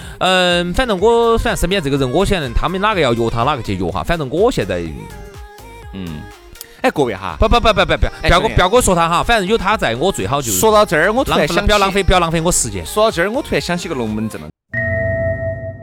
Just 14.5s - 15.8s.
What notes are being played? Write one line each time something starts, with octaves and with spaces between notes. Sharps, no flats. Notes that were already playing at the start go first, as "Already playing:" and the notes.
G1 C2 F#2 A#2 E5 A#6 B6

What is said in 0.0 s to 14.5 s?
嗯，反正我反正身边这个人，我现在他们哪个要约他，哪个去约哈。反正我现在嗯。哎，各位哈，不不不不不不，不要跟不要跟我说他哈，反正有他在我最好就是说到这儿，我突然想不要浪费不要浪费我时间。说到这儿，我突然想起个龙门阵了。